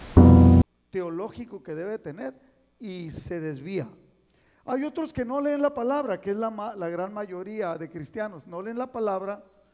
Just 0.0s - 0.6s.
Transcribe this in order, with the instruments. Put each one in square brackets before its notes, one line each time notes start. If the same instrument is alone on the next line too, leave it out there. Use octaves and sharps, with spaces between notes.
[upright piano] C2 B2 B3 [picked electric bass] F2